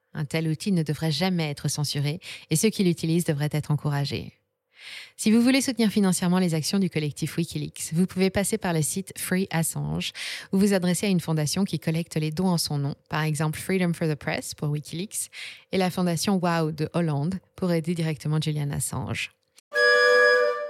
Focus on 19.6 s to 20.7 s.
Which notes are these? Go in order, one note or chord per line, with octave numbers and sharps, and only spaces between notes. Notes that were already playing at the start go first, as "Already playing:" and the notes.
B4 D5 G#6